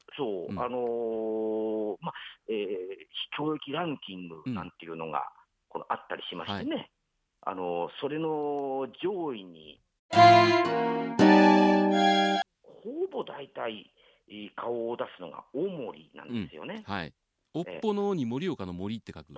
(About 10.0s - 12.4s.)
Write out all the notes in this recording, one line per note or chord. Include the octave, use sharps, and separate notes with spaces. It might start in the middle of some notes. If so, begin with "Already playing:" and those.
A2 F3 E4 F4 F5 C7
E3 A#3 C#4 F#4
G3 B3 D#4 C#5 D5 G#5 A5
F5 G5 G#6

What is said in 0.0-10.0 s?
そう、うん。あのーまあ、えー、秘境駅ランキングなんていうのが、このあったりしましてね、あのーそれの上位に、